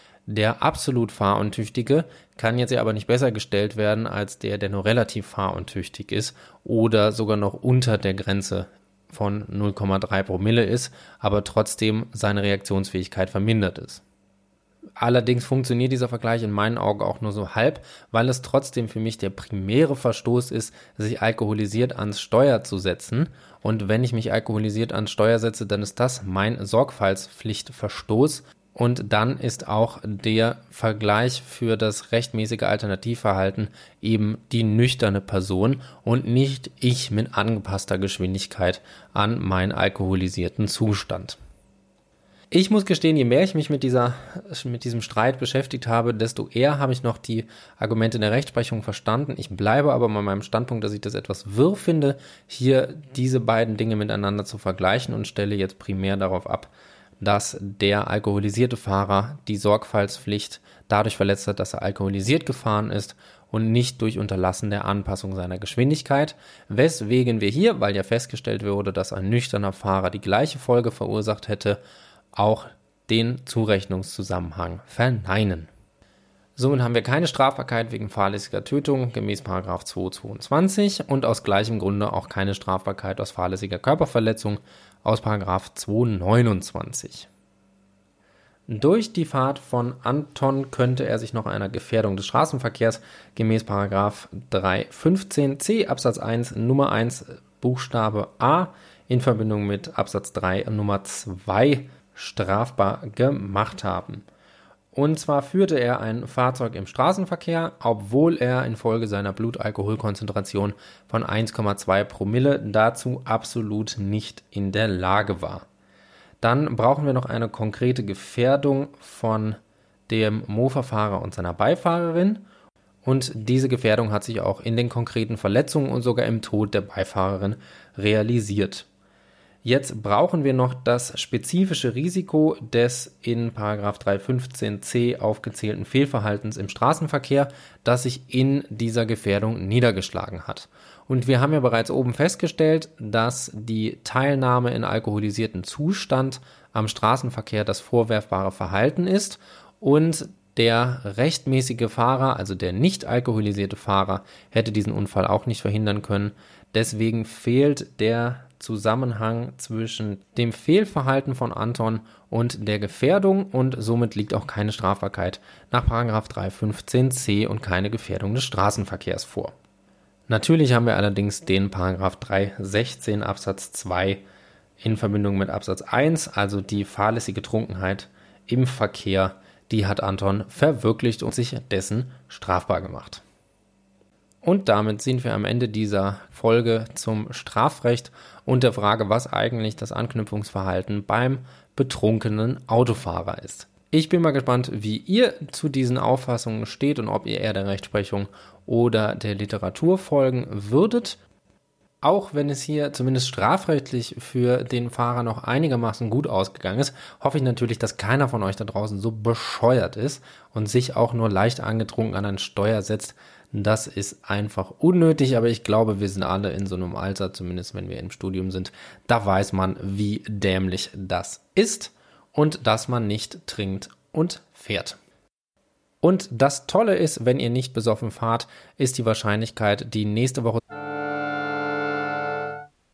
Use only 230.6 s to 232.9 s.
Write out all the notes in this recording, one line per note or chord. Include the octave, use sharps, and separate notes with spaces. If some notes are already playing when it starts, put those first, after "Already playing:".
G#2 D3 D4 A4 F5 F#5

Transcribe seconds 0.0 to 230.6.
Der absolut fahruntüchtige kann jetzt ja aber nicht besser gestellt werden als der, der nur relativ fahruntüchtig ist oder sogar noch unter der Grenze von 0,3 Promille ist, aber trotzdem seine Reaktionsfähigkeit vermindert ist. Allerdings funktioniert dieser Vergleich in meinen Augen auch nur so halb, weil es trotzdem für mich der primäre Verstoß ist, sich alkoholisiert ans Steuer zu setzen. Und wenn ich mich alkoholisiert ans Steuer setze, dann ist das mein Sorgfaltspflichtverstoß und dann ist auch der Vergleich für das rechtmäßige Alternativverhalten eben die nüchterne Person und nicht ich mit angepasster Geschwindigkeit an meinen alkoholisierten Zustand. Ich muss gestehen, je mehr ich mich mit, dieser, mit diesem Streit beschäftigt habe, desto eher habe ich noch die Argumente der Rechtsprechung verstanden. Ich bleibe aber bei meinem Standpunkt, dass ich das etwas wirr finde, hier diese beiden Dinge miteinander zu vergleichen und stelle jetzt primär darauf ab, dass der alkoholisierte Fahrer die Sorgfaltspflicht dadurch verletzt hat, dass er alkoholisiert gefahren ist und nicht durch Unterlassen der Anpassung seiner Geschwindigkeit, weswegen wir hier, weil ja festgestellt wurde, dass ein nüchterner Fahrer die gleiche Folge verursacht hätte, auch den Zurechnungszusammenhang verneinen. Somit haben wir keine Strafbarkeit wegen fahrlässiger Tötung gemäß 222 und aus gleichem Grunde auch keine Strafbarkeit aus fahrlässiger Körperverletzung aus 229. Durch die Fahrt von Anton könnte er sich noch einer Gefährdung des Straßenverkehrs gemäß 315c Absatz 1 Nummer 1 Buchstabe A in Verbindung mit Absatz 3 Nummer 2 strafbar gemacht haben. Und zwar führte er ein Fahrzeug im Straßenverkehr, obwohl er infolge seiner Blutalkoholkonzentration von 1,2 Promille dazu absolut nicht in der Lage war. Dann brauchen wir noch eine konkrete Gefährdung von dem Mofa-Fahrer und seiner Beifahrerin. Und diese Gefährdung hat sich auch in den konkreten Verletzungen und sogar im Tod der Beifahrerin realisiert. Jetzt brauchen wir noch das spezifische Risiko des in 315c aufgezählten Fehlverhaltens im Straßenverkehr, das sich in dieser Gefährdung niedergeschlagen hat. Und wir haben ja bereits oben festgestellt, dass die Teilnahme in alkoholisierten Zustand am Straßenverkehr das vorwerfbare Verhalten ist und der rechtmäßige Fahrer, also der nicht alkoholisierte Fahrer, hätte diesen Unfall auch nicht verhindern können. Deswegen fehlt der Zusammenhang zwischen dem Fehlverhalten von Anton und der Gefährdung und somit liegt auch keine Strafbarkeit nach 315c und keine Gefährdung des Straßenverkehrs vor. Natürlich haben wir allerdings den 316 Absatz 2 in Verbindung mit Absatz 1, also die fahrlässige Trunkenheit im Verkehr, die hat Anton verwirklicht und sich dessen strafbar gemacht. Und damit sind wir am Ende dieser Folge zum Strafrecht und der Frage, was eigentlich das Anknüpfungsverhalten beim betrunkenen Autofahrer ist. Ich bin mal gespannt, wie ihr zu diesen Auffassungen steht und ob ihr eher der Rechtsprechung oder der Literatur folgen würdet. Auch wenn es hier zumindest strafrechtlich für den Fahrer noch einigermaßen gut ausgegangen ist, hoffe ich natürlich, dass keiner von euch da draußen so bescheuert ist und sich auch nur leicht angetrunken an ein Steuer setzt. Das ist einfach unnötig, aber ich glaube, wir sind alle in so einem Alter, zumindest wenn wir im Studium sind, da weiß man, wie dämlich das ist und dass man nicht trinkt und fährt. Und das Tolle ist, wenn ihr nicht besoffen fahrt, ist die Wahrscheinlichkeit, die nächste Woche